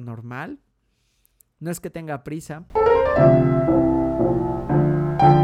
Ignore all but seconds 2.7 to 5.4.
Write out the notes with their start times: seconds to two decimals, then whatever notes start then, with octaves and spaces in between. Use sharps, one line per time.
2.75 A4
2.86 A#4
2.95 C5
3.05 D5
3.16 D2 C3 F3 E5
3.67 C2 C3 E3
4.18 C2 A#2 F3
4.69 D2 D3 F3
5.19 D3 F3 G5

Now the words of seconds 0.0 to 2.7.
normal. No es que tenga prisa,